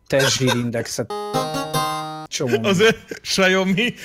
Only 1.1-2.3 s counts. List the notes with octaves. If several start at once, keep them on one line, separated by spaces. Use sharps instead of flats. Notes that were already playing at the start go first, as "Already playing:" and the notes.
Already playing: G#3
D#3 C4
C#4
D#3 C5